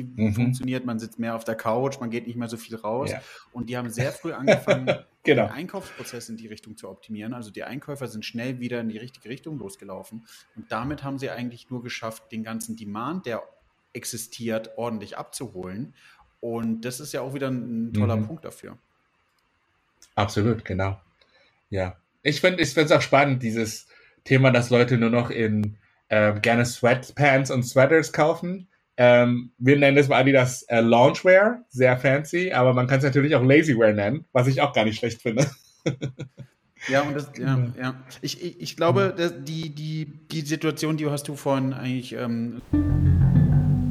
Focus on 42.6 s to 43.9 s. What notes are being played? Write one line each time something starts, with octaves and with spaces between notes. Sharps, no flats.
F1 D4
F1
C#3
F1
D3 B3
F#1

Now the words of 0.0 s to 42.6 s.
mhm. funktioniert. Man sitzt mehr auf der Couch, man geht nicht mehr so viel raus. Ja. Und die haben sehr früh angefangen, genau. den Einkaufsprozess in die Richtung zu optimieren. Also die Einkäufer sind schnell wieder in die richtige Richtung losgelaufen. Und damit haben sie eigentlich nur geschafft, den ganzen Demand, der existiert, ordentlich abzuholen. Und das ist ja auch wieder ein toller mhm. Punkt dafür. Absolut, genau. Ja. Ich finde ich finde es auch spannend, dieses Thema, dass Leute nur noch in äh, gerne Sweatpants und Sweaters kaufen. Ähm, wir nennen das mal Adidas äh, Loungewear, sehr fancy, aber man kann es natürlich auch Lazywear nennen, was ich auch gar nicht schlecht finde. Ja, und das, ja, ja. Ich, ich, ich glaube, dass die, die, die Situation, die hast du vorhin eigentlich ähm,